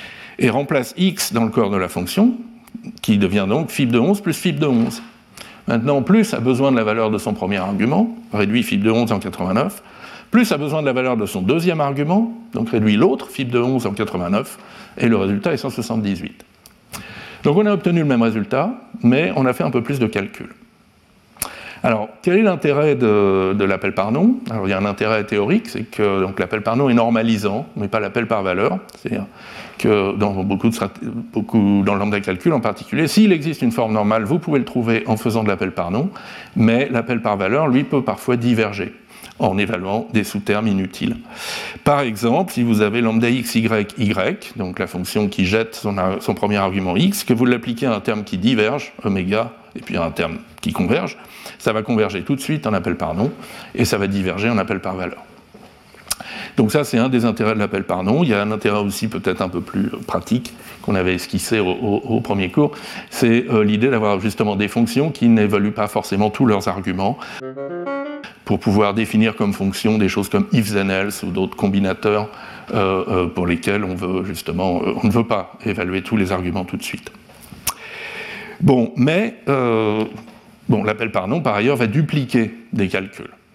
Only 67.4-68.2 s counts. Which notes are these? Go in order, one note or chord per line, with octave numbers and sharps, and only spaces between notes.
C3
C#3
F3
C#4
D4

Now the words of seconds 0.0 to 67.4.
et remplace x dans le corps de la fonction, qui devient donc fib de 11 plus fib de 11. Maintenant, plus a besoin de la valeur de son premier argument, réduit fib de 11 en 89, plus a besoin de la valeur de son deuxième argument, donc réduit l'autre, fib de 11 en 89, et le résultat est 178. Donc on a obtenu le même résultat, mais on a fait un peu plus de calcul. Alors, quel est l'intérêt de, l'appel par nom Alors, il y a un intérêt théorique, c'est que l'appel par nom est normalisant, mais pas l'appel par valeur. C'est-à-dire que dans beaucoup, de, beaucoup dans le lambda calcul en particulier, s'il existe une forme normale, vous pouvez le trouver en faisant de l'appel par nom, mais l'appel par valeur, lui, peut parfois diverger en évaluant des sous-termes inutiles. Par exemple, si vous avez lambda x, y, y, donc la fonction qui jette son, son premier argument x, que vous l'appliquez à un terme qui diverge, oméga, et puis à un terme qui converge, ça va converger tout de suite en appel par nom, et ça va diverger en appel par valeur. Donc ça, c'est un des intérêts de l'appel par nom. Il y a un intérêt aussi peut-être un peu plus euh, pratique qu'on avait esquissé au, premier cours, c'est euh, l'idée d'avoir justement des fonctions qui n'évaluent pas forcément tous leurs arguments